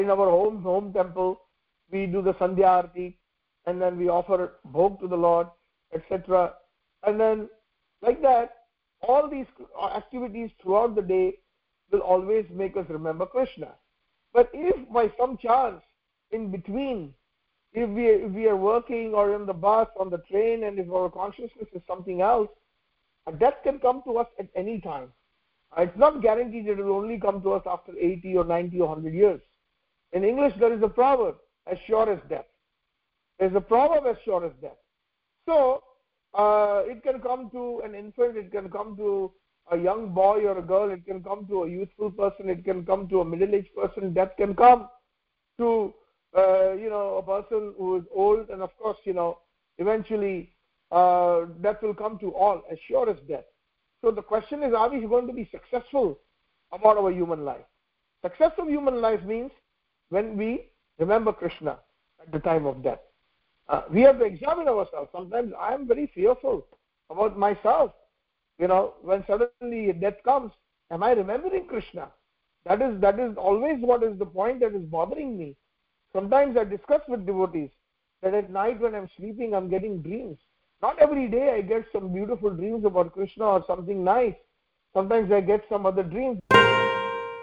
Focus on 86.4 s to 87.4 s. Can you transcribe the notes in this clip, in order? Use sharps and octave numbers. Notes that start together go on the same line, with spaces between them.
A#4 C5